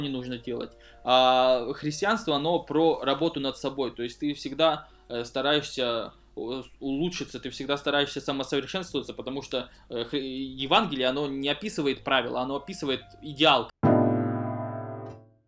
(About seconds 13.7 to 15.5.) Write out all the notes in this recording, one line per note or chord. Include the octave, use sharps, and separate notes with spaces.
A2 C3 B3 D4 D#4 F4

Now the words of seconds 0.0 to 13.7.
не нужно делать. А христианство оно про работу над собой, то есть ты всегда э, стараешься улучшиться, ты всегда стараешься самосовершенствоваться, потому что э, Евангелие, оно не описывает правила, оно описывает идеал, к